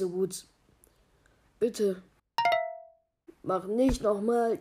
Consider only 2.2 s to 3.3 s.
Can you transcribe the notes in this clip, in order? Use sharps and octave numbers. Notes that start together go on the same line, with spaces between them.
A#5
F5
E5